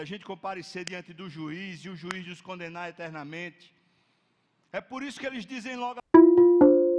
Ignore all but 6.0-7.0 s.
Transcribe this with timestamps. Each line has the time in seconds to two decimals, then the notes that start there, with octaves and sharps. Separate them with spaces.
6.14 E4 F4
6.38 F4
6.61 D4 C5